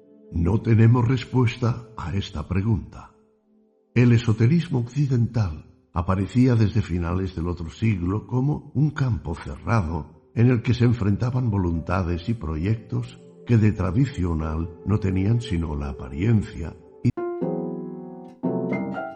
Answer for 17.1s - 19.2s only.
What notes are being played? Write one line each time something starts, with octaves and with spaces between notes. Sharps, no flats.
F4
E3 F#3 B3 C4 G#4 C5
C3 F3 F#3 A3 B3 C4
F#1 C2 C7
E5 F#5 G5 F6